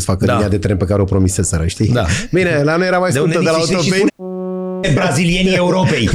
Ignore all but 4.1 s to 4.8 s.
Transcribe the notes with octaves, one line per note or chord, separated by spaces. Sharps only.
F#3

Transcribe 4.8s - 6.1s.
spune brazilienii Europei.